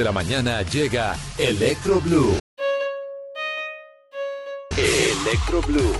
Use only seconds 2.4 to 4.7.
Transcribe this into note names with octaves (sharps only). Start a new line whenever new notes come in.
C#5
D#5
C#5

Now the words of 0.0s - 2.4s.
la mañana llega Electro Blue.